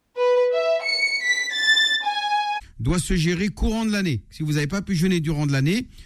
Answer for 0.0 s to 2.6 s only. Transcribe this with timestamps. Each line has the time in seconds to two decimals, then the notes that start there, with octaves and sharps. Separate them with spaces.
0.17 B4
0.53 E5
0.83 C#7
1.23 B6
1.53 A6
2.05 G#5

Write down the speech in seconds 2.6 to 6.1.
doit se gérer courant de l'année. Si vous n'avez pas pu jeûner durant de l'année,